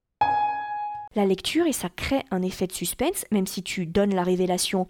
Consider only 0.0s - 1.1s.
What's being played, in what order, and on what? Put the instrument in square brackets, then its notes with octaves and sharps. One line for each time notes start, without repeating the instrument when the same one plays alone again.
[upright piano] G#5